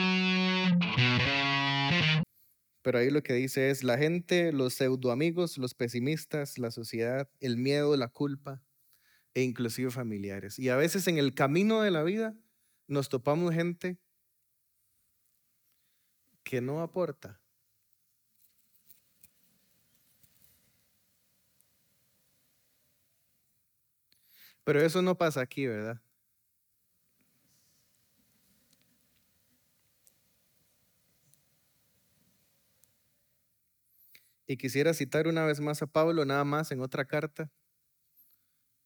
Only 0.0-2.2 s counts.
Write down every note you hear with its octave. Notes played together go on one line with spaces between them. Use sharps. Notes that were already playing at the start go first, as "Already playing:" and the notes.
Already playing: F#3
B2
B2
C#3
F3
D#3